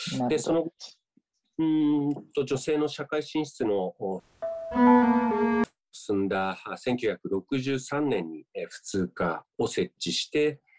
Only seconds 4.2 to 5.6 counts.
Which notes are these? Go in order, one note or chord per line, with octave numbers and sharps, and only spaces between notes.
E5
B3
A5
A#3
A#3 G#4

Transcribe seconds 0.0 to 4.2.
で、その、うんと女性の社会進出の